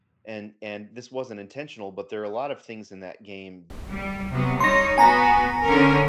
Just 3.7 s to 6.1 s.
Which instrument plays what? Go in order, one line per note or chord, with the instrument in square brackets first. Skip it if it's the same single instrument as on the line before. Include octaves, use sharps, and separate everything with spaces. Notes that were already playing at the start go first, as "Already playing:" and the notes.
[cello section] G3
C3 F#3 B3
[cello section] G3 D#4 C#5 [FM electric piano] C6 A#6
[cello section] B3 F#4 [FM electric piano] G#5 A#5 A#6
[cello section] D3 C#4 A#4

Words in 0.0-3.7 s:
And and this wasn't intentional, but there are a lot of things in that game